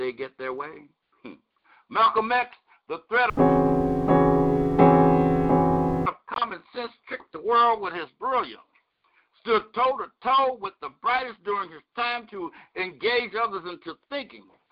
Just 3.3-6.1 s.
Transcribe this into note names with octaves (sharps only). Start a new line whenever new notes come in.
C#3 E3 C4 F#4 C#5
C#3 E3 C4 F#4 C#5
C#3 E3 C4 F#4 C#5
C#3 E3 C4 F#4 C#5